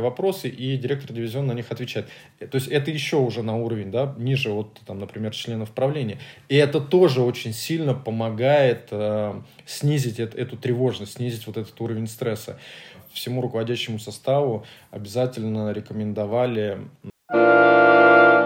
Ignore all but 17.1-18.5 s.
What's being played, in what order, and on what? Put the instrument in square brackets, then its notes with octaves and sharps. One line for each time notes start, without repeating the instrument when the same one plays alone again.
[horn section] A#2 E3 D4 F5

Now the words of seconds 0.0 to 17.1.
вопросы, и директор дивизиона дивизион на них отвечает. То есть это еще уже на уровень, да, ниже от, там, например, членов правления. И это тоже очень сильно помогает э, снизить эту тревожность, снизить вот этот уровень стресса всему руководящему составу обязательно рекомендовали,